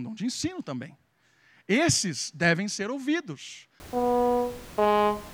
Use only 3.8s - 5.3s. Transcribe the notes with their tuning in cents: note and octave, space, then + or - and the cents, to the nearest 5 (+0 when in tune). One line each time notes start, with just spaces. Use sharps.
B3 -20
G#3 +10